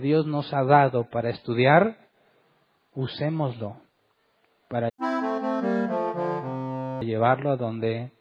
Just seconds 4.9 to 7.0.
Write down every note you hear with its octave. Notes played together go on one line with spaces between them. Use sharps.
C4 E4
A3 C4
A3 C4
G3 A#3
F3 A3
D3 F3
C3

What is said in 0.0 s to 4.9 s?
Dios nos ha dado para estudiar, usémoslo para